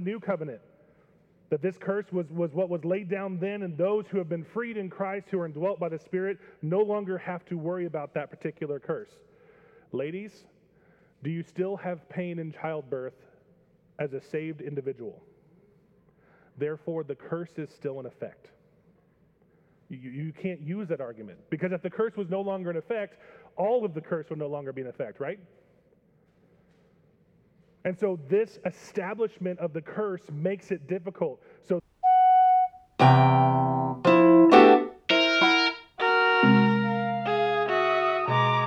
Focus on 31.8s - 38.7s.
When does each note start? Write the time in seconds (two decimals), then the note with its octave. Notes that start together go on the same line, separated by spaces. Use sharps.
32.03 F#5
32.99 E2 C3 G5
34.04 F3 E4
34.51 A3 B3 D4 F#4 G4 A4
35.10 E4 A#4 C5
35.41 E4 F#5 B5
35.99 F#4 A#4 F6
36.43 C3 G#3 C4
36.86 F5
37.26 G#4
37.69 F#4 E5 D#6
38.28 B2 G#3 A#5 D6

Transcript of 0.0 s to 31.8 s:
new covenant that this curse was, was what was laid down then, and those who have been freed in Christ, who are indwelt by the Spirit, no longer have to worry about that particular curse. Ladies, do you still have pain in childbirth as a saved individual? Therefore, the curse is still in effect. You, you can't use that argument because if the curse was no longer in effect, all of the curse would no longer be in effect, right? And so, this establishment of the curse makes it difficult. So,